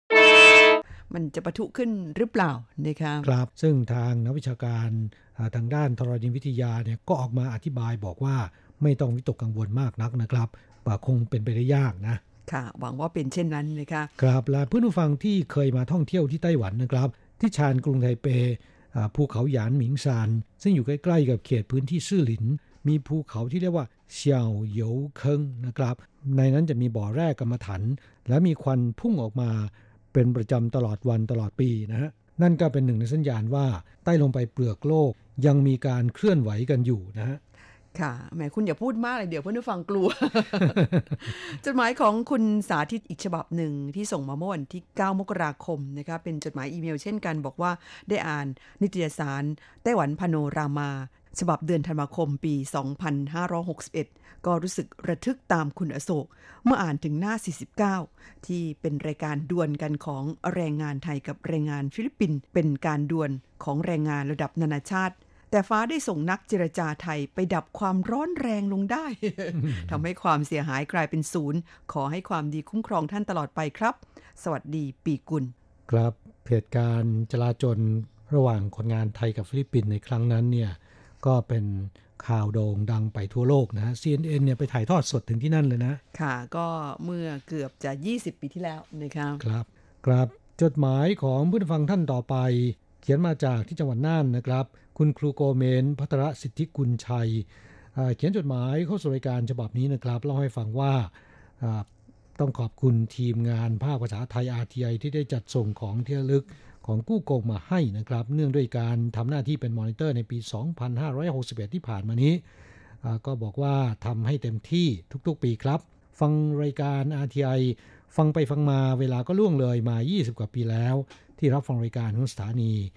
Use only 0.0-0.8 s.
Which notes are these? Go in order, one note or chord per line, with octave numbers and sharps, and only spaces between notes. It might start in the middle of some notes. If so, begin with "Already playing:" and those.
A3 D#4 E4 A4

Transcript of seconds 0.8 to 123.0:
มันจะปะทุขึ้นหรือเปล่านะคะครับ ซึ่งทางนักวิชาการทางด้านธรณีวิทยาเนี่ยก็ออกมาอธิบายบอกว่าไม่ต้องวิตกกังวลมากนักนะครับว่าคงเป็นไปได้ยากนะค่ะหวังว่าเป็นเช่นนั้นนะคะครับและเพื่อนผู้ฟังที่เคยมาท่องเที่ยวที่ไต้หวันนะครับ ที่ชานกรุงไทเปภูเขาหยานหมิงซานซึ่งอยู่ใกล้ๆกับเขตพื้นที่ซื่อหลินมีภูเขาที่เรียกว่าเซียวเหยเคิงนะครับในนั้นจะมีบ่อแร่กรรมฐานและมีควันพุ่งออกมาเป็นประจำตลอดวันตลอดปีนะฮะนั่นก็เป็นหนึ่งในสัญญาณว่าใต้ลงไปเปลือกโลกยังมีการเคลื่อนไหวกันอยู่นะฮะค่ะแหมคุณอย่าพูดมากเลยเดี๋ยวเพื่อนผู้ฟังกลัว จดหมายของคุณสาธิตอีกฉบับหนึ่งที่ส่งมาเมื่อวันที่ 9 มกราคมนะคะเป็นจดหมายอีเมลเช่นกันบอกว่า ได้อ่านนิตยสารไต้หวันพาโนรามาฉบับเดือนธันวาคมปี 2561 ก็รู้สึกระทึกตามคุณอโศก เมื่ออ่านถึงหน้า 49 ที่เป็นรายการดวลกันของ แรงงานไทยกับแรงงานฟิลิปปินส์เป็นการดวลของแรงงานระดับนานาชาติแต่ฟ้าได้ส่งนักเจรจาไทยไปดับความร้อนแรงลงได้ทำให้ความเสียหายกลายเป็นศูนย์ขอให้ความดีคุ้มครองท่านตลอดไปครับสวัสดีปีกุลครับเหตุการณ์จลาจลระหว่างคนงานไทยกับฟิลิปปินส์ในครั้งนั้นเนี่ยก็เป็น ข่าวโด่งดังไปทั่วโลกนะ CNN เนี่ยไปถ่ายทอดสดถึงที่นั่นเลยนะ ค่ะ ก็ เมื่อเกือบจะ 20 ปีที่แล้วนะครับ ครับ ครับจดหมายของผู้ฟังท่านต่อไปเขียนมาจากที่จังหวัดน่านนะครับคุณครูโกเมน พัทรสิทธิกุลชัยเขียนจดหมายเข้าสู่รายการฉบับนี้นะครับเล่าให้ฟังว่า ต้องขอบคุณทีมงานภาคภาษาไทย RTI ที่ได้จัดส่งของเที่ลึก ของกู้โกงมาให้นะครับ เนื่องด้วยการทำหน้าที่เป็นมอนิเตอร์ในปี 2561 ที่ผ่านมานี้ ก็บอกว่าทำให้เต็มที่ทุกๆปีครับ ฟังรายการ RTI ฟังไปฟังมาเวลาก็ล่วงเลยมา 20 กว่าปีแล้ว ที่รับฟังรายการของสถานี